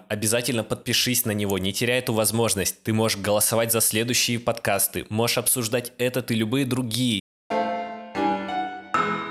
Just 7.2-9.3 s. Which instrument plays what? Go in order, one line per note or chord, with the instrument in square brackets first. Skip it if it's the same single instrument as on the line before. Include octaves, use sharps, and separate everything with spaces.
[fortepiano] A3 C5 F5
G3 D4 G#5
F#5
[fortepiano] E3 G#3 [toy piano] E6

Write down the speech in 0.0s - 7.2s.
Обязательно подпишись на него, не теряй эту возможность. Ты можешь голосовать за следующие подкасты, можешь обсуждать этот и любые другие.